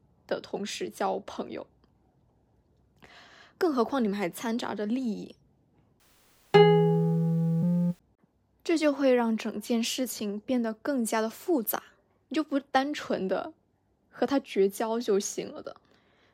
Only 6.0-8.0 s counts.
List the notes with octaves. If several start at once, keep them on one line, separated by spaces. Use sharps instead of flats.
E3 G#4
F3